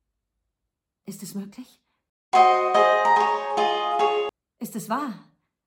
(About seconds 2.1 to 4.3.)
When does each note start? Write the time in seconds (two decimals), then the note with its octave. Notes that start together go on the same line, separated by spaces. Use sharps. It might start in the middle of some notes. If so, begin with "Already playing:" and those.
2.33 F#4 C5 D#5 C6
2.74 G#4 C5 D#5
3.05 A#5
3.16 G#4 C6
3.20 C#5
3.57 F4 G#4 D#5
3.99 G#4 C#5